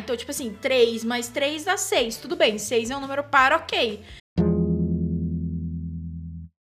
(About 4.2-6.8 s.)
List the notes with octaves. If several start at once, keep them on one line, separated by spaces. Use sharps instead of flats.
E2 F3 G#3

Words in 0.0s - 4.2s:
Então, tipo assim, 3 mais 3 dá 6. Tudo bem, 6 é um número par, ok.